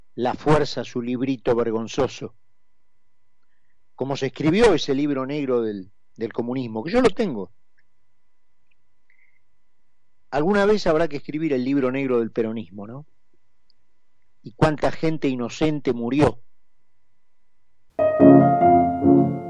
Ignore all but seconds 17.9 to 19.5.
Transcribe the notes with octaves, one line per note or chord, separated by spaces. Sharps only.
D#5
C#3 F3 A3 D#5
F5
F2 F5
C#3 F3 A3